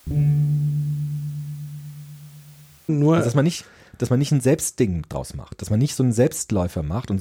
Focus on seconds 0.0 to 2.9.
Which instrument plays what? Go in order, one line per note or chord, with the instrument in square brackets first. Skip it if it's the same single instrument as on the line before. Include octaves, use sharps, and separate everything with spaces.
[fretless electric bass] D#2 D3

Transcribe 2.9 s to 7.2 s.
Nur also, dass man nicht, dass man nicht ein Selbstding draus macht, dass man nicht so einen Selbstläufer macht und